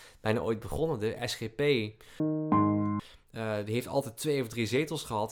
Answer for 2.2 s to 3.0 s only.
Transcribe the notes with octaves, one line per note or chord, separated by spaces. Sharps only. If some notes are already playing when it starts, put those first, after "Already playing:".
Already playing: D#3
G#2 C6